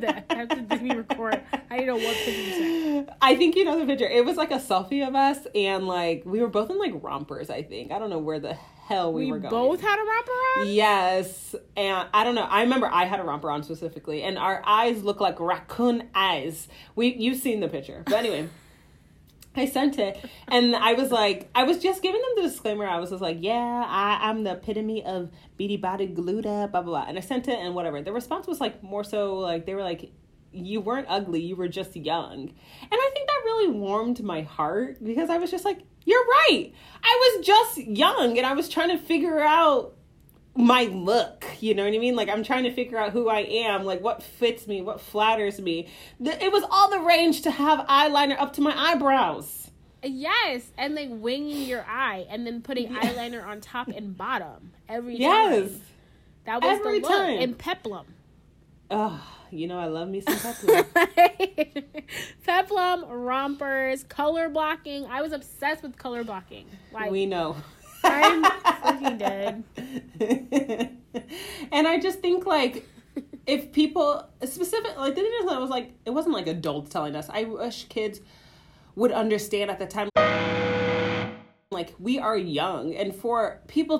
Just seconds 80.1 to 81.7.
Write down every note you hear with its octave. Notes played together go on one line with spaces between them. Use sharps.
F#2 A2 E3 B4 D#5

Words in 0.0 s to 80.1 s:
the after the, we record. I need to know what picture you sent. I think you know the picture. It was like a selfie of us and like we were both in like rompers, I think. I don't know where the hell we, We were going. both had a romper on. Yes, and I don't know. I remember I had a romper on specifically, and our eyes look like raccoon eyes. We you've seen the picture, but anyway, I sent it, and I was like, I was just giving them the disclaimer. I was just like, yeah, I, I'm the epitome of beady body gluta, blah blah blah, and I sent it, and whatever. The response was like more so like they were like. You weren't ugly, you were just young. And I think that really warmed my heart because I was just like, you're right. I was just young and I was trying to figure out my look you know what i mean like i'm trying to figure out who i am like what fits me what flatters me Th- it was all the range to have eyeliner up to my eyebrows Yes, and like winging your eye and then putting eyeliner on top and bottom every time. yes that was every the look. time. And peplum. oh you know i love me some peplum peplum, rompers, color blocking. I was obsessed with color blocking. Like we know I'm freaking dead. and i just think like if people specific like the thing is, I was like it wasn't like adults telling us i wish kids would understand at the time